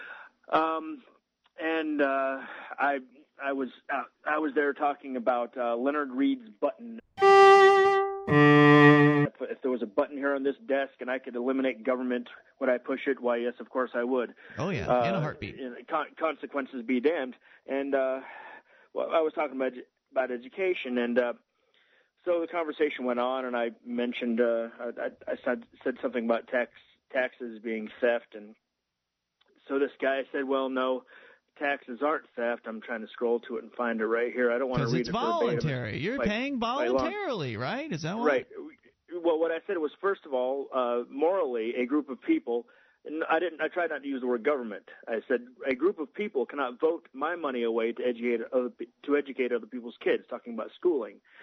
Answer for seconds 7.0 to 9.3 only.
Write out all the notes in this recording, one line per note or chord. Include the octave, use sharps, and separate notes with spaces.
G4
D3